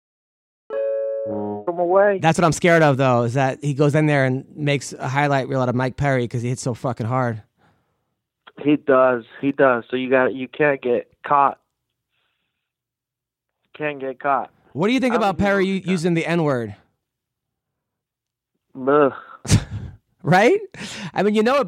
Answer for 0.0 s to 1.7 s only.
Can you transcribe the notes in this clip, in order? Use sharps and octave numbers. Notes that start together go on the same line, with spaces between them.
A4 C#5
G#2